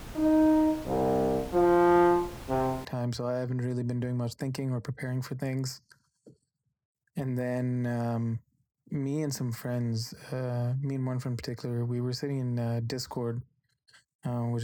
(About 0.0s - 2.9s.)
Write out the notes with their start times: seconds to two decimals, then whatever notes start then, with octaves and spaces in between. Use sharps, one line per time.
0.15 D#4
0.85 C2
1.52 F3
2.49 C3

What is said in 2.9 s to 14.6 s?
time. So I haven't really been doing much thinking or preparing for things. And then um, me and some friends, uh, me and one friend in particular, we were sitting in uh, Discord, uh, which